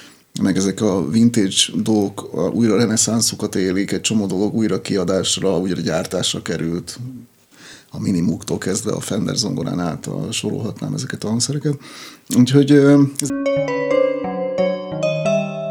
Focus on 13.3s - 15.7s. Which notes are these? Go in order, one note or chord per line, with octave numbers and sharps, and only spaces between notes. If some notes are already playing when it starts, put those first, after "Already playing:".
Already playing: C#4
C#5
D3
B4
D4 C5
F#3
F#3 C#5
D#3
D#5
G3 E5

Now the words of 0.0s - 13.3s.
meg ezek a vintage dolgok a újra reneszánszukat élik, egy csomó dolog újra kiadásra, újra gyártásra került, a minimuktól kezdve a Fender zongorán át a, sorolhatnám ezeket a hangszereket. Úgyhogy ez